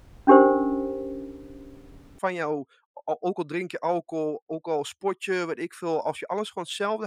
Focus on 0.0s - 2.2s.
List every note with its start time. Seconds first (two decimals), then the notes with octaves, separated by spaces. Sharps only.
0.27 C#4 D4 G4 A#4 C5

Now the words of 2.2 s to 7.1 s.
van jou, ook al drink je alcohol, ook al sport je, weet ik veel. Als je alles gewoon hetzelfde